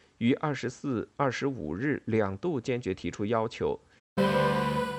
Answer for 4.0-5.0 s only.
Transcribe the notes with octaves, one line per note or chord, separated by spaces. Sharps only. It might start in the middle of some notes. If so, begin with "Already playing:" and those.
D2 G3 B4 C5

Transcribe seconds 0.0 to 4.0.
于二十四、二十五日两度坚决提出要求，